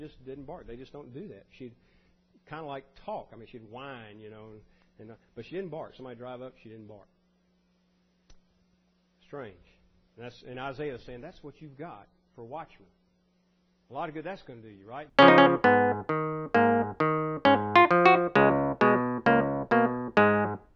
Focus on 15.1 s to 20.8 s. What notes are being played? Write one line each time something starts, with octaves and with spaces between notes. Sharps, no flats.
C#3 F3 C#4
D#4
C#4
G#2 B3
D#3
G#2 A#3
D#3
G#2 C#4
F4
F3
F#4
C#2 G#3
B2 G#3
C#2 A#3
B2 A#3
G#2 G#3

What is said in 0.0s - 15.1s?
just didn't bark. They just don't do that. She'd kind of like talk. I mean, she'd whine, you know, and, and uh, but she didn't bark. Somebody drive up, she didn't bark. Strange. And that's and Isaiah saying that's what you've got for watchmen. A lot of good that's going to do you, right?